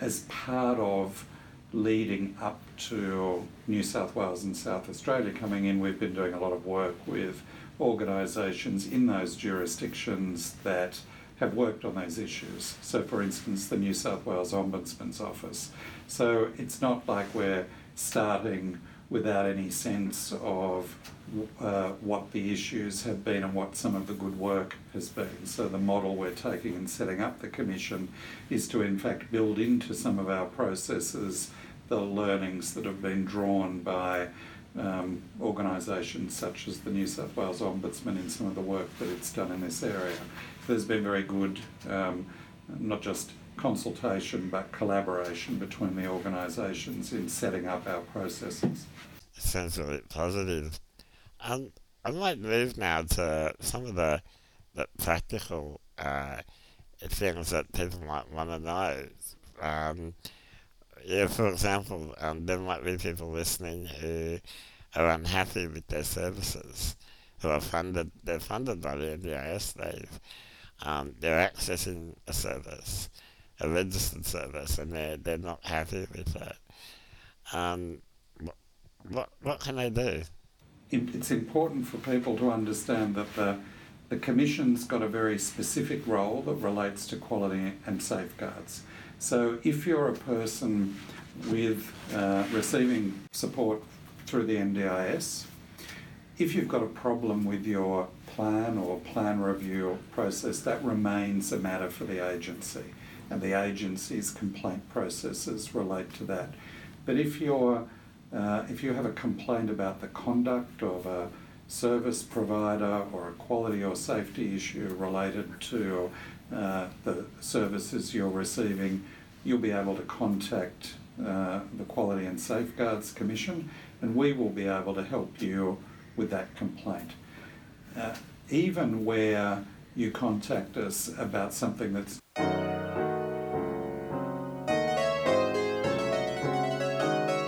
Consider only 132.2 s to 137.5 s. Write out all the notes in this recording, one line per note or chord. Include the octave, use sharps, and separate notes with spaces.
F#2 D#3 F#3 A3 D#5 F#5
D#3 A3 D#4 F#4 A4
C#2 C#3 F#3 A3
C#3 F#3 C4
D#2 D#3 A3 D#4 A4 D#5 F#5
F#5
C#5 E5
G#2 E3 G#3 C4 F#4 C5 D#5
G#4 C5
C#2 C3 F#3 A3 C#4 A4 C#5
C#5 E5
D#5 F#5
E5
F#5
C#3 G#3 C4 F#4 E5
F#5
E5
F#5
C#5 E5
D#3 G#3 C#4 F#4 D#5 F#5
C#5 E5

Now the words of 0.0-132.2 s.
as part of leading up to New South Wales and South Australia coming in. We've been doing a lot of work with organisations in those jurisdictions that have worked on those issues. So, for instance, the New South Wales Ombudsman's Office. So, it's not like we're starting without any sense of uh, what the issues have been and what some of the good work has been. So, the model we're taking in setting up the Commission is to, in fact, build into some of our processes the learnings that have been drawn by um, organisations such as the New South Wales Ombudsman in some of the work that it's done in this area. There's been very good, um, not just consultation but collaboration between the organisations in setting up our processes. Sounds really positive. Um, I might move now to some of the, the practical uh, things that people might want to know. Um, yeah, for example, um, there might be people listening who are unhappy with their services, who are funded, they're funded by the NDIS, they've, um, they're accessing a service, a registered service, and they're, they're not happy with it. Um, what, what can they do? It's important for people to understand that the the Commission's got a very specific role that relates to quality and safeguards. So if you're a person with uh, receiving support through the NDIS, if you've got a problem with your plan or plan review process, that remains a matter for the agency, and the agency's complaint processes relate to that. But if you're uh, if you have a complaint about the conduct of a service provider or a quality or safety issue related to uh, the services you're receiving, you'll be able to contact uh, the Quality and Safeguards Commission and we will be able to help you with that complaint. Uh, even where you contact us about something that's